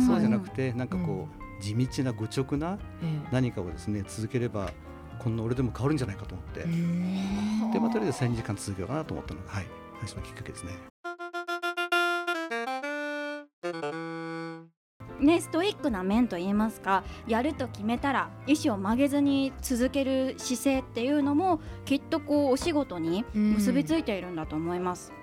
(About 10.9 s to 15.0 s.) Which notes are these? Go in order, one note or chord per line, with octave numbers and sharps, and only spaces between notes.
F4
F4
F4
F4
F4
F4
F4
F4
E4
A#3
C4
D4
F3
E3
D3
E3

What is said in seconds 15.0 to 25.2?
ね、ストイックな面といいますかやると決めたら意思を曲げずに続ける姿勢っていうのもきっとこうお仕事に結びついているんだと思います。